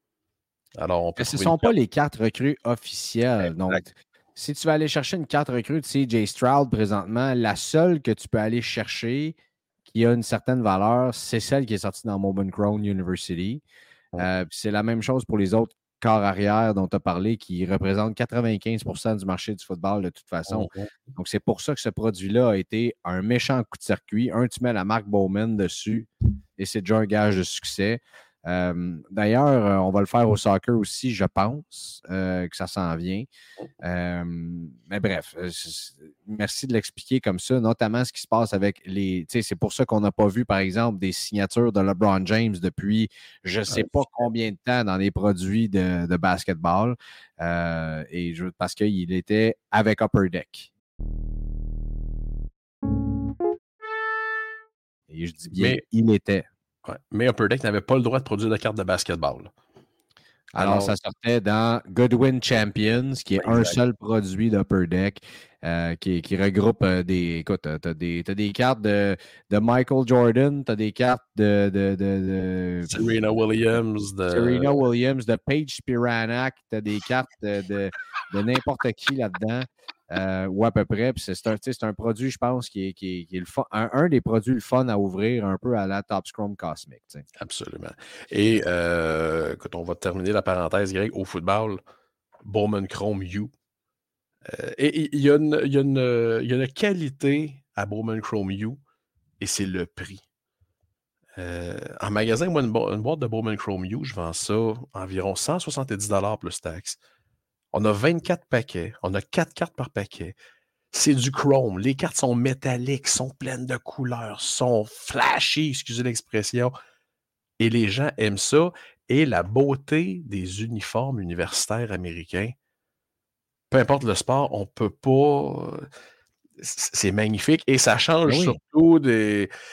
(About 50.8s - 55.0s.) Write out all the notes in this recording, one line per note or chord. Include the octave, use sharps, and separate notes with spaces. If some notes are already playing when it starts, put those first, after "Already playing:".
D#1
C2 G#2 A3 C#4
F4 G#4
A4